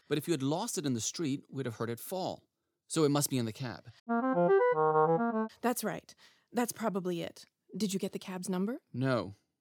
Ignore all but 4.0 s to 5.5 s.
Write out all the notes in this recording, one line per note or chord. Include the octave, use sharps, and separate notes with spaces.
A#3
C4
F3
G4
B4
D#3
D#3
E3
A#3
A3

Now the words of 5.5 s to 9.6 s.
That's right. That's probably it. Did you get the cab's number? No.